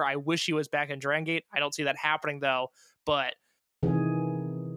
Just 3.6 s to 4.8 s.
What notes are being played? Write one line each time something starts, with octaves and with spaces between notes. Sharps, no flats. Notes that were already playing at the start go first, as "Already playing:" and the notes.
C3 D#3 E3 G#4